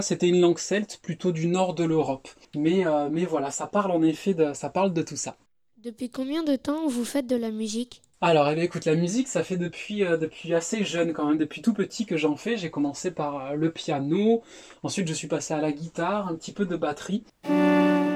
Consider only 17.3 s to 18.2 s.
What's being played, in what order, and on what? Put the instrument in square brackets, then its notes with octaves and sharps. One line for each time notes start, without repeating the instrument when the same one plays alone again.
[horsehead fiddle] F#3 D4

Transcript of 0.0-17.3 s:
C'était une langue celte, plutôt du nord de l'Europe. Mais, euh, mais voilà, ça parle en effet de, ça parle de tout ça. Depuis combien de temps vous faites de la musique? Alors, eh bien, écoute, la musique, ça fait depuis euh, depuis assez jeune quand même, depuis tout petit que j'en fais. J'ai commencé par euh, le piano, ensuite je suis passé à la guitare, un petit peu de batterie.